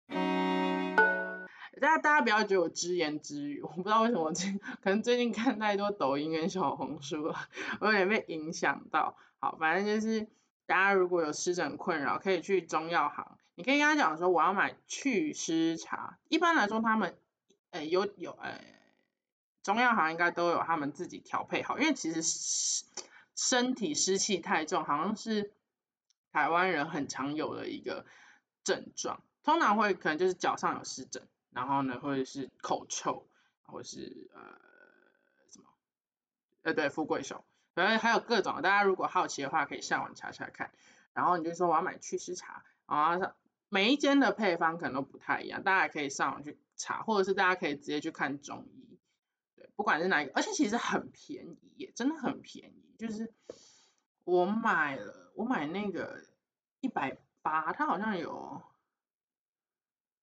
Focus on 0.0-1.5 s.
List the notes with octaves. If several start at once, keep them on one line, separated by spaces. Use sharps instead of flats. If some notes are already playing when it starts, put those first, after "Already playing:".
F#3 C#4 D#4
A4 C#5 E5 F#6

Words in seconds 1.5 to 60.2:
大家大家不要觉得我只言只语，我不知道为什么最可能最近看太多抖音跟小红书了，我有点被影响到。好，反正就是大家如果有湿疹困扰，可以去中药行，你可以跟他讲说我要买祛湿茶。一般来说，他们，呃，有有，呃。中药行应该都有他们自己调配好，因为其实身体湿气太重，好像是台湾人很常有的一个症状，通常会可能就是脚上有湿疹，然后呢或者是口臭，或是呃什么，呃对富贵手，反正还有各种，大家如果好奇的话可以上网查查看，然后你就说我要买祛湿茶，然后每一间的配方可能都不太一样，大家可以上网去查，或者是大家可以直接去看中医。对，不管是哪一个，而且其实很便宜，也真的很便宜。就是我买了，我买那个一百八，它好像有